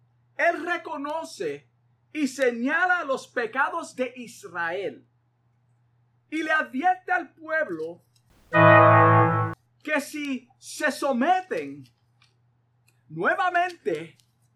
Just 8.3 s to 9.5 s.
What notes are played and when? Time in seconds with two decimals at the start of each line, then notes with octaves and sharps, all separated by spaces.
8.53 A2 E3 B4 D#5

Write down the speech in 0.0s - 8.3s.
él reconoce y señala los pecados de Israel y le advierte al pueblo